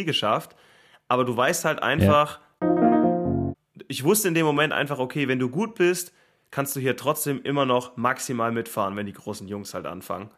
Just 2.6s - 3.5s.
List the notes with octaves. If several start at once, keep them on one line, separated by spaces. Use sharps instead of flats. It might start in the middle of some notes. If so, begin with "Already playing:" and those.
F3 D#4
F4
D#4
A#3 F4
D#4
F3 F4
F#1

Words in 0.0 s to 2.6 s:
geschafft. Aber du weißt halt einfach,